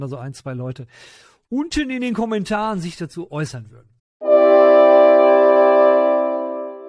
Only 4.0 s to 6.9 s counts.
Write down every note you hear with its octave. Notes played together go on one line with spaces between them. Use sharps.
C4 E4 G4 D5